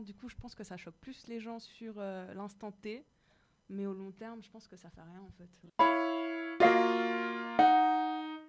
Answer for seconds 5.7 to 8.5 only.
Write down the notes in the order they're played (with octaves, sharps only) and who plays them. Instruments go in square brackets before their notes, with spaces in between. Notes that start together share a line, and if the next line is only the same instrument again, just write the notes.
[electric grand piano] E4 C#5 F5 [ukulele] B5
[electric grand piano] A#3 F4 [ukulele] F#4 D#5 F5
[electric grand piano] D#4 [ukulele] F#5